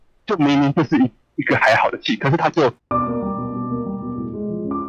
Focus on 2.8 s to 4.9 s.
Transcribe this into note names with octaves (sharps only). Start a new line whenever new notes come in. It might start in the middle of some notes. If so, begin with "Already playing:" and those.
B2 D5 D6
A#3
G3
B2
B2
A#3
G3
B2
A2
G#3
F3
C#4
D6